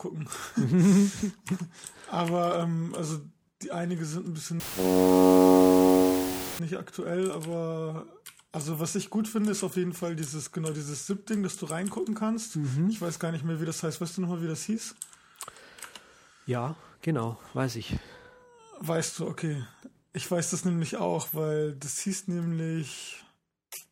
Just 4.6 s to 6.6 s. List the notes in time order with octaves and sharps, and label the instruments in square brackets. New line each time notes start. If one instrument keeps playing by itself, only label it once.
[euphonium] F#2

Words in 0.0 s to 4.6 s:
gucken. aber ähm, also die einige sind ein bisschen